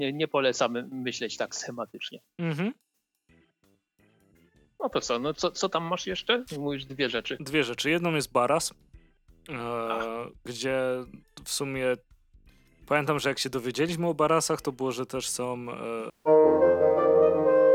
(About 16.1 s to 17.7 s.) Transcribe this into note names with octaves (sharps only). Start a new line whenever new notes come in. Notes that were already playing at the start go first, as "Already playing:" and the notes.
D#3 A#4
F2
F2 C5
D#3
F2 D5
D#3
D#5
D#3
C5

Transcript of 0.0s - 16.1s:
Nie, nie polecam myśleć tak schematycznie. Mhm. No to co, no co, co tam masz jeszcze? Mówisz dwie rzeczy. Dwie rzeczy. Jedną jest Baras, e, gdzie w sumie pamiętam, że jak się dowiedzieliśmy o Barasach, to było, że też są e,